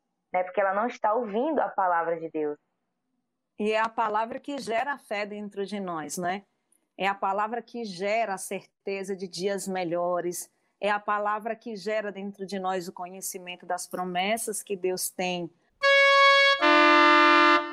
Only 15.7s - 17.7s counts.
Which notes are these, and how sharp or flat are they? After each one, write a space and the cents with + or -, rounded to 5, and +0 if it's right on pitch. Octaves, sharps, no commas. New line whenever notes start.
C#5 +0 C#6 +5
D4 +30 F4 -35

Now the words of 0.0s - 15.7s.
Né? Porque ela não está ouvindo a palavra de Deus. E é a palavra que gera fé dentro de nós, né? É a palavra que gera a certeza de dias melhores. É a palavra que gera dentro de nós o conhecimento das promessas que Deus tem